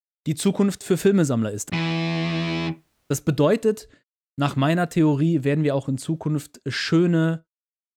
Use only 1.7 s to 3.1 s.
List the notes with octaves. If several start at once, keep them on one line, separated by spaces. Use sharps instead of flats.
E2 E3